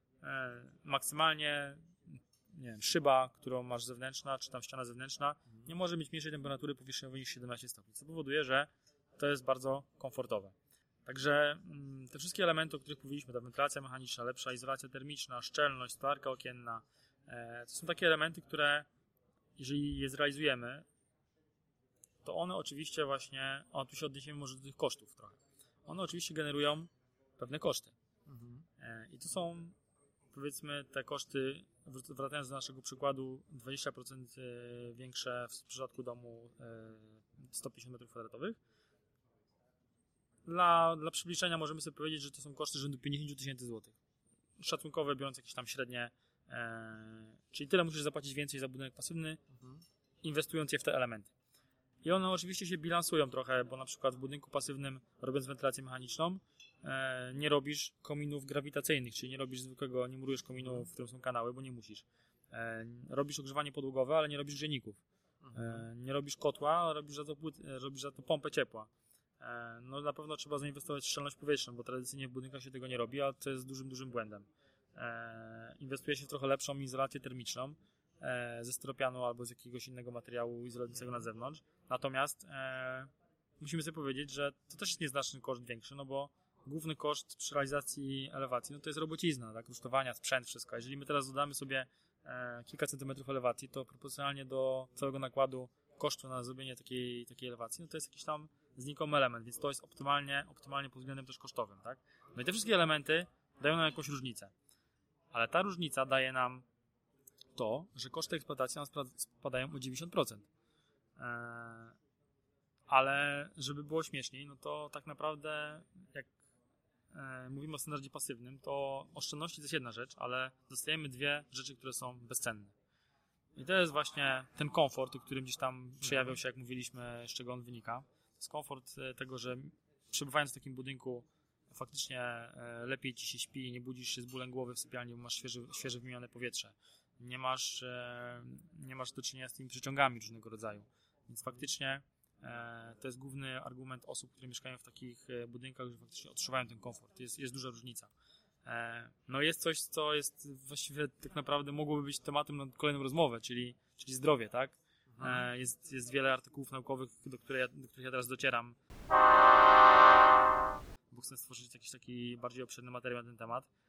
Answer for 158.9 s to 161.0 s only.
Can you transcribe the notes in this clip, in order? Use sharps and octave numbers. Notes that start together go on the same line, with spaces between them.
G3 C4 D4 D#4 F#4 C5